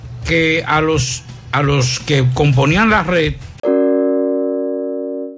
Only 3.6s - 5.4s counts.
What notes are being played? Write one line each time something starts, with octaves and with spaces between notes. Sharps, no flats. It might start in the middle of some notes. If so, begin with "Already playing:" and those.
C#4 F#4 A#4 D5